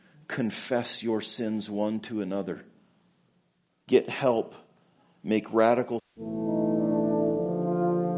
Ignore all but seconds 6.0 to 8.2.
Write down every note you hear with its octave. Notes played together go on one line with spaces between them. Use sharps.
B1 A2 E3 A3
D#4
D4
D#2 D3 F3
F4